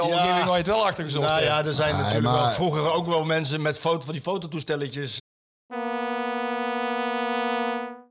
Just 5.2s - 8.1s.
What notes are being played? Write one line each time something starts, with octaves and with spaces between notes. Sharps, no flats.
A#3 B3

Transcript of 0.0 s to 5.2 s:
omgeving waar je het wel achter gezocht Nou ja, er zijn Nee, natuurlijk wel vroeger ook wel mensen met foto, van die fototoestelletjes.